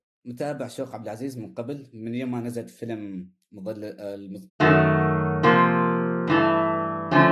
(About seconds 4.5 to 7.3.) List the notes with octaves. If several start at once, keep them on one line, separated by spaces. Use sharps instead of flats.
F#2 D#3 F#3 A3
C3 F3 A#3
G2 E3 A3
D3 F3 A3 C#4